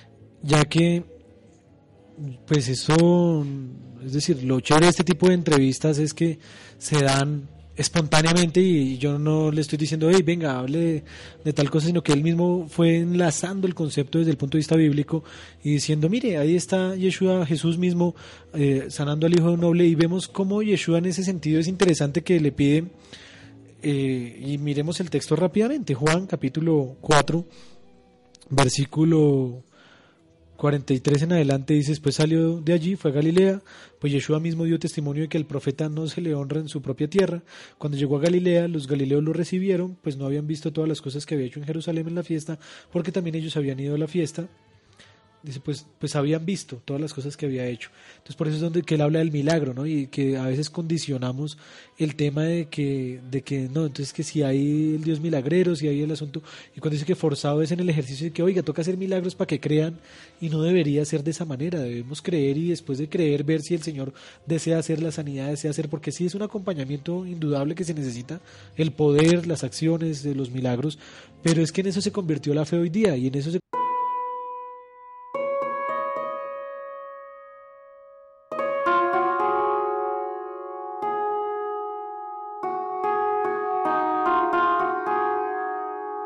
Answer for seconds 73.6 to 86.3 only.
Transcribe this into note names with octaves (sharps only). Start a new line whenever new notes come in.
B4
C#5
C#5
D#5
D#5
D#5
C#5
F4
F#4
G#4
G#4
F#4
G#4
F#4
D#4
F4
F4
F#4
G#4